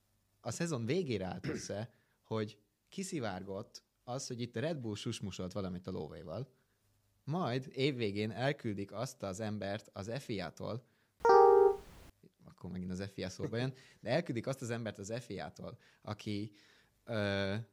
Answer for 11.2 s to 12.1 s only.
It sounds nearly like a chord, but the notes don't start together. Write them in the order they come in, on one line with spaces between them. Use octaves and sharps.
A#4 G4 G#4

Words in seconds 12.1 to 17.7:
akkor megint az FIA szóba jön, de elküldik azt az embert az FIA-tól, aki ö,